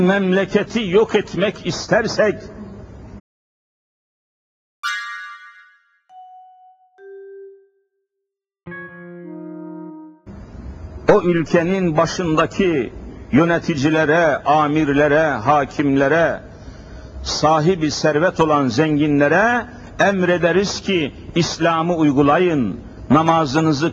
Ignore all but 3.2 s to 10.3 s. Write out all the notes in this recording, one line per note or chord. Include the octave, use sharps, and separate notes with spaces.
D6 F6 F#6 G#6 A#6 C7
F#5
G4
F3 C#5
F3
D#4